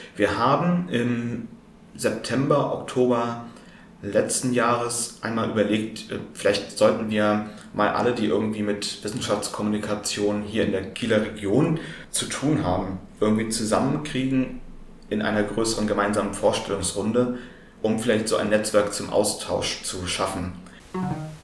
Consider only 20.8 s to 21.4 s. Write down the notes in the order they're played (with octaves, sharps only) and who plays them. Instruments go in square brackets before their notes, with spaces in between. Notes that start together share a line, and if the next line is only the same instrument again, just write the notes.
[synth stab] F#3
D3
D#3